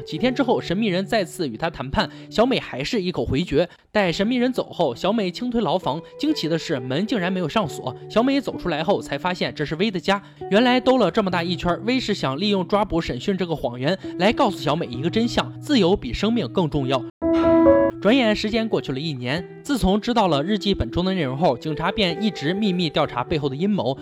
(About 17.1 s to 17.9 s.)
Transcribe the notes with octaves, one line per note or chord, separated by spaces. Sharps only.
E4
E4
C#5